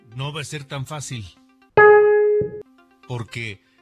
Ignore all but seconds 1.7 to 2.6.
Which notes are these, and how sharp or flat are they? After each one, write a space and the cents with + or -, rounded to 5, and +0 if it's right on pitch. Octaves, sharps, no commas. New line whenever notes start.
G#4 +15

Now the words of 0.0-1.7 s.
no va a ser tan fácil,